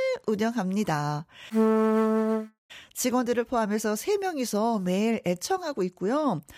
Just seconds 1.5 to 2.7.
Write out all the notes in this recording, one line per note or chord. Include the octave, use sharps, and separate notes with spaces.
A3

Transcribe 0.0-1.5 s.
운영합니다.